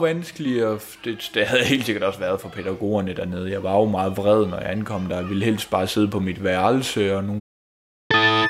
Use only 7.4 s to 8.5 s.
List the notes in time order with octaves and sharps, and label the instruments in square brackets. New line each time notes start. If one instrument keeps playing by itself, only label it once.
[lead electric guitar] E4 A4 [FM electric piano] D#6 A6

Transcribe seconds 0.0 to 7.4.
vanskelig, og det, det havde helt sikkert også været for pædagogerne dernede. Jeg var jo meget vred, når jeg ankom der. Jeg ville helst bare sidde på mit værelse, og nogle